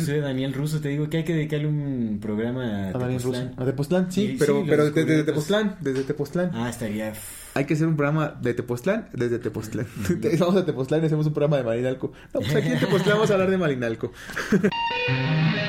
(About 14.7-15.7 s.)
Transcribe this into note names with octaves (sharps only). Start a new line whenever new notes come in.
A#5
B4
C3
D#3
E3 A3
G#4 D#5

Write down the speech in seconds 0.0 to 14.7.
Yo soy Daniel Russo, te digo que hay que dedicarle un programa a, a Russo. A Tepoztlán, sí, pero, pero desde, Tepoztlán, desde Tepoztlán. Ah, estaría... Hay que hacer un programa de Tepoztlán desde Tepoztlán. vamos a Tepoztlán y hacemos un programa de Malinalco. No, pues aquí en Tepoztlán vamos a hablar de Malinalco.